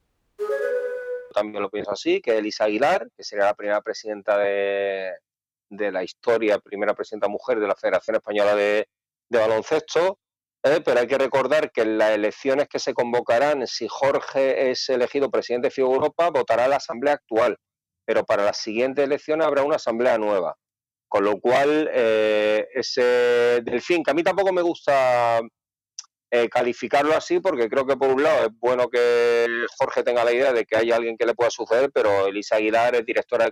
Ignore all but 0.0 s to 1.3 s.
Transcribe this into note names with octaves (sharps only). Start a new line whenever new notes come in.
G#4
C#5
B4
B4